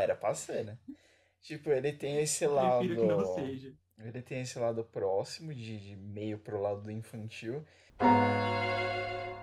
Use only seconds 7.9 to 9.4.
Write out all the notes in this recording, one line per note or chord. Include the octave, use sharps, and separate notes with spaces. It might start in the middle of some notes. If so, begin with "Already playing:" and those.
G#2 B3 F#4 C#5 F5 A#5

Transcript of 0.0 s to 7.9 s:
era pra ser, né? Tipo, ele tem esse lado. prefiro que não seja. Ele tem esse lado próximo, de, de meio pro lado do infantil,